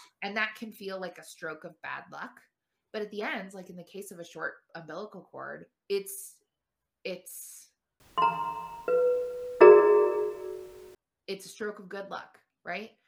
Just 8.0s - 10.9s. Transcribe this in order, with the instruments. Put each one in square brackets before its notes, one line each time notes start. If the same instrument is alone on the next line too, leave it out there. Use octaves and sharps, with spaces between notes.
[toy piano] A#5 C6
B4
E4 F#4 G#4 A#4 D5 A#5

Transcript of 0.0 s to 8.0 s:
And that can feel like a stroke of bad luck. But at the end, like in the case of a short umbilical cord, it's it's